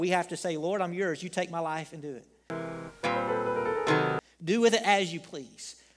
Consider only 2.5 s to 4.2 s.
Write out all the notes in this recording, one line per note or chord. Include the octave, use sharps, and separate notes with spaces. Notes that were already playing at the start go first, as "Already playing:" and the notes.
Already playing: C3 E3 G#3 A#4
A#2 G3 C4 B4
C5
A4 B4
B4
A#4
A4
G#4 A#4
C3 D#3 F#3 A4 B4